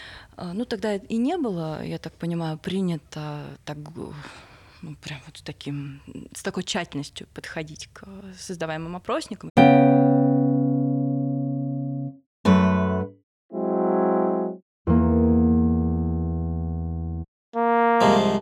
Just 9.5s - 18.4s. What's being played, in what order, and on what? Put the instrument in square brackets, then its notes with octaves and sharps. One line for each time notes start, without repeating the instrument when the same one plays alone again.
[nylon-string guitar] C#3 B3 G5
[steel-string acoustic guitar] F#2 A3 B4
[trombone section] F#3 G#3 C4 E4
[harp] E2 A#3
[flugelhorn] A#3
[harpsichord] C2 G#2 F3